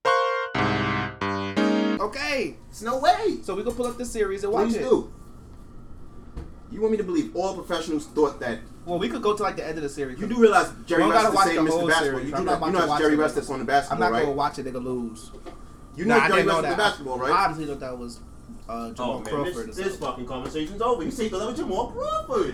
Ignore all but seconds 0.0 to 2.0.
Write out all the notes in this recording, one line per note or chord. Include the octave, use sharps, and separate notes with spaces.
A#4 C5 F5 C6 C#6 F#6
C2 G#2
G2
G#3 A#3 C#4 D#4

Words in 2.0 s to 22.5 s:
Okay. It's no way. So we gonna pull up the series and watch Please it. do. You want me to believe all professionals thought that? Well, we could go to like the end of the series. You do realize Jerry West is the same Mr. Basketball. Series. You do not, you know Jerry West that's on the basketball, I'm not gonna watch it. They're gonna lose. You know nah, Jerry West the basketball, right? I honestly thought that was uh, Jamal oh, man. Crawford. This, this fucking conversation's over. You say that was Jamal Crawford.